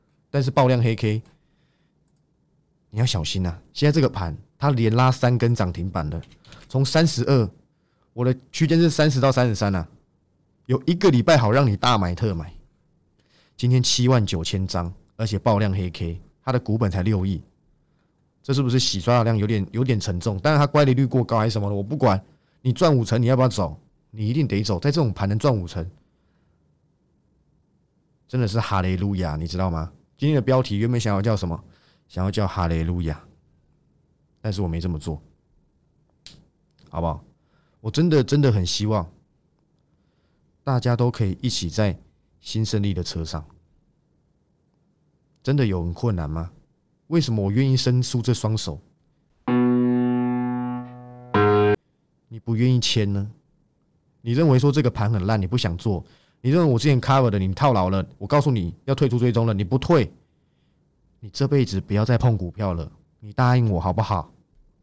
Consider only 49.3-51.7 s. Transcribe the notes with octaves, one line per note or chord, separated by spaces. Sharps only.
B2
G#2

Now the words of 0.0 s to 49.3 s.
但是爆量黑 K，你要小心呐！现在这个盘，它连拉三根涨停板了，从三十二，我的区间是三十到三十三呐，有一个礼拜好让你大买特买。今天七万九千张，而且爆量黑 K，它的股本才六亿，这是不是洗刷的量有点有点沉重？但是它乖离率过高还是什么的，我不管你赚五成，你要不要走？你一定得走，在这种盘能赚五成。真的是哈雷路亚，你知道吗？今天的标题原本想要叫什么？想要叫哈雷路亚，但是我没这么做，好不好？我真的真的很希望大家都可以一起在新胜利的车上。真的有很困难吗？为什么我愿意伸出这双手，